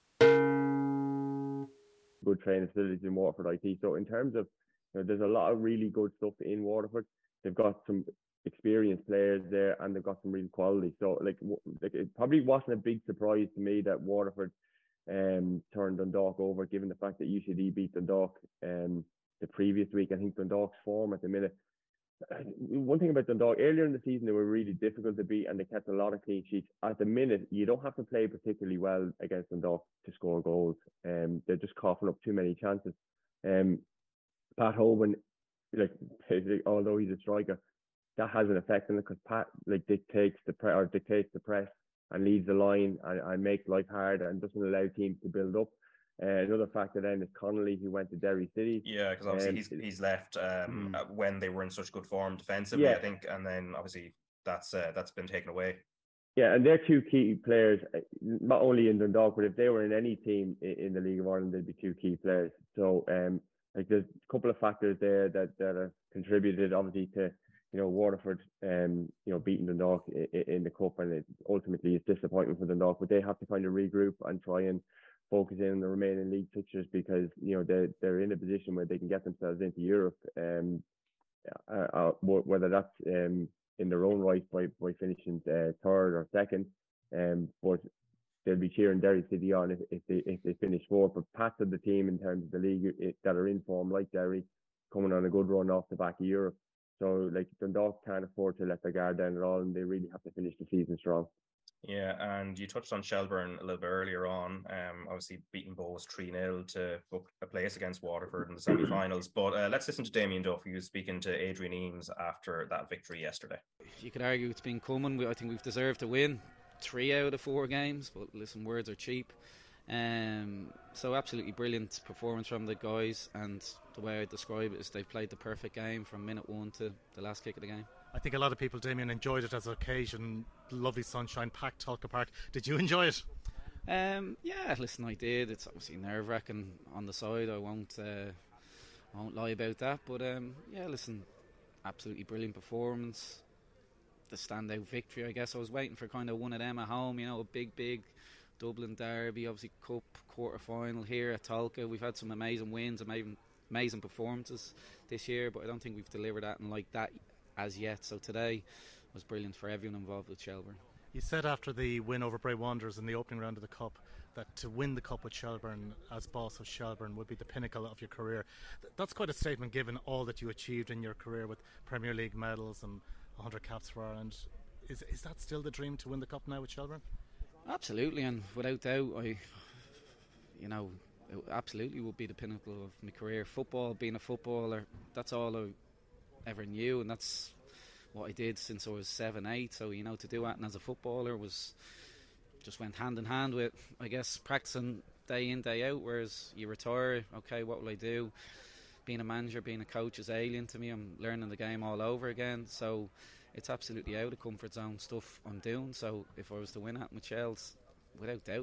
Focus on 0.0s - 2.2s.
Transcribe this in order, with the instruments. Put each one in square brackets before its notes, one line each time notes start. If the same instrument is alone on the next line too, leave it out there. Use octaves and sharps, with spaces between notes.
[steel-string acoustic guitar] C#3 [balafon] A#4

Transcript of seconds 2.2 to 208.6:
good training facilities in Waterford IT. So in terms of you know, there's a lot of really good stuff in Waterford. They've got some experienced players there, and they've got some real quality. So, like, like it probably wasn't a big surprise to me that Waterford um, turned Dundalk over, given the fact that UCD beat Dundalk um, the previous week. I think Dundalk's form at the minute. One thing about Dundalk, earlier in the season, they were really difficult to beat and they kept a lot of clean sheets. At the minute, you don't have to play particularly well against Dundalk to score goals. Um, they're just coughing up too many chances. Um, Pat Hoban, like although he's a striker, that has an effect on it because Pat like dictates the pre- or dictates the press and leads the line and, and makes life hard and doesn't allow teams to build up. Uh, another factor then is Connolly, who went to Derry City. Yeah, because obviously um, he's he's left um, hmm. when they were in such good form defensively, yeah. I think, and then obviously that's uh, that's been taken away. Yeah, and they're two key players, uh, not only in Dundalk, but if they were in any team in the League of Ireland, they'd be two key players. So, um, like there's a couple of factors there that that have contributed, obviously, to you know Waterford, um, you know, beating Dundalk in, in the cup, and it ultimately it's disappointing for Dundalk. But they have to kind of regroup and try and focus in on the remaining league fixtures because you know they're they're in a position where they can get themselves into Europe, um, uh, uh, whether that's um in their own right by by finishing uh, third or second, um, but they'll be cheering Derry City on if, if they if they finish fourth. But parts of the team in terms of the league that are in form, like Derry, coming on a good run off the back of Europe. So like Dundalk can't afford to let their guard down at all, and they really have to finish the season strong. Yeah, and you touched on Shelbourne a little bit earlier on. Um, obviously beating Bohs 3 0 to book a place against Waterford in the semi finals. But uh, let's listen to Damien Duff, who was speaking to Adrian Eames after that victory yesterday. You could argue it's been coming. I think we've deserved to win three out of four games, but listen, words are cheap. Um, so absolutely brilliant performance from the guys, and the way I describe it is they've played the perfect game from minute one to the last kick of the game. I think a lot of people, Damien, enjoyed it as an occasion. Lovely sunshine, packed Tolka Park. Did you enjoy it? Um, yeah, listen, I did. It's obviously nerve wracking on the side. I won't, uh, I won't lie about that. But um, yeah, listen, absolutely brilliant performance. The standout victory, I guess. I was waiting for kind of one of them at home. You know, a big, big Dublin Derby, obviously Cup quarter final here at Tolka. We've had some amazing wins, amazing amazing performances this year, but I don't think we've delivered that and like that as yet. So today was brilliant for everyone involved with Shelbourne. You said after the win over Bray Wanderers in the opening round of the Cup that to win the Cup with Shelbourne as boss of Shelburne would be the pinnacle of your career. That's quite a statement given all that you achieved in your career with Premier League medals and 100 caps for Ireland. Is, is that still the dream to win the Cup now with Shelbourne? Absolutely, and without doubt, I, you know, it absolutely would be the pinnacle of my career. Football, being a footballer, that's all I ever knew, and that's what I did since I was seven, eight. So you know, to do that and as a footballer was just went hand in hand with, I guess, practicing day in day out. Whereas you retire, okay, what will I do? Being a manager, being a coach is alien to me. I'm learning the game all over again. So it's absolutely out of comfort zone stuff I'm doing. So if I was to win at Michelle's, without doubt,